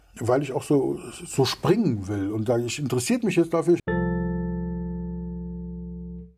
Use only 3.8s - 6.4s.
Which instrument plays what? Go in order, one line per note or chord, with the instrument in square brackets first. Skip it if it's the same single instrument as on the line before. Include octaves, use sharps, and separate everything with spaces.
[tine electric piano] C2 F3 A4 A6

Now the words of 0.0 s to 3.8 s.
Weil ich auch so, so springen will und sage, ich interessiert mich jetzt dafür, ich